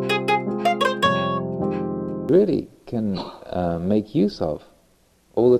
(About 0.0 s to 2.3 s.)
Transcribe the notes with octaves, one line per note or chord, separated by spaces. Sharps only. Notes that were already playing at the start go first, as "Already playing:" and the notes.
Already playing: C3 G3 C4 F4
G#4
G#4
G#3 C4 F4 G#4
F5
C#5
C5
F2 C3 G3 C#5
F2 D#3 G#3 C4 G4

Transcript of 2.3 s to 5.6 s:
really can uh, make use of all the